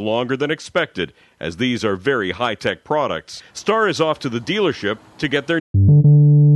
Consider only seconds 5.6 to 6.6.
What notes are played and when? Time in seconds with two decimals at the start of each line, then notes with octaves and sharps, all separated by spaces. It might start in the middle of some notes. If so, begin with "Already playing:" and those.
5.74 G2
5.88 D3
6.04 D3